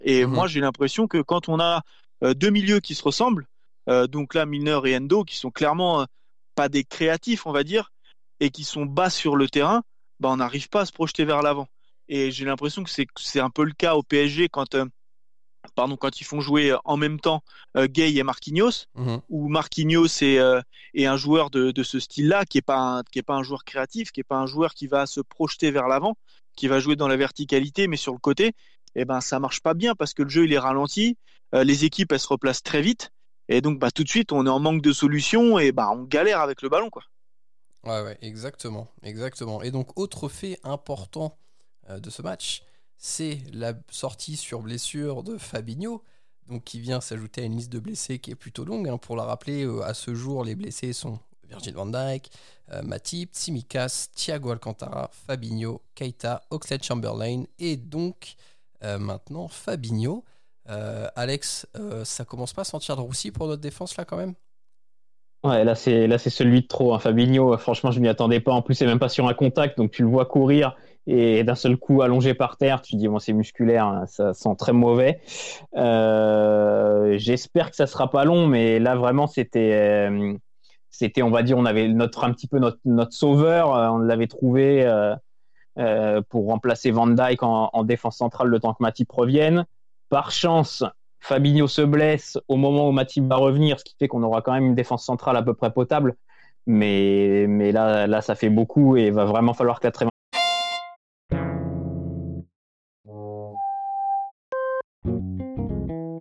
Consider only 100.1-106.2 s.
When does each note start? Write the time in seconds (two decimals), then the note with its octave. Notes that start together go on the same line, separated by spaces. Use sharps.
100.33 F5 C6
101.31 F2 C#3 E3
103.07 G#2
103.55 G5
104.52 C5
105.05 F#2 A#2 F#3 A#3
105.19 F#2
105.40 C4
105.57 C2 G2 A#3
105.69 C2 F2 G#3
105.89 E3